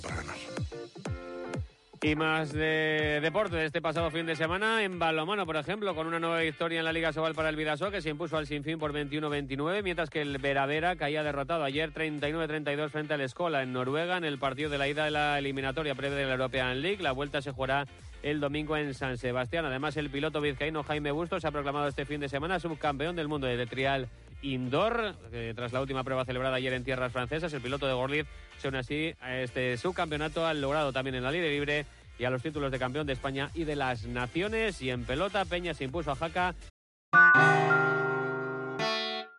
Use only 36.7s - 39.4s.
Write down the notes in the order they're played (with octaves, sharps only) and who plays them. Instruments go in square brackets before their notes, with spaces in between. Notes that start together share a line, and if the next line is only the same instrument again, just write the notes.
[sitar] F3 [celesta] D6 F#6
[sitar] C3 D#3 F#4
[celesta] F6
[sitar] A3 F#4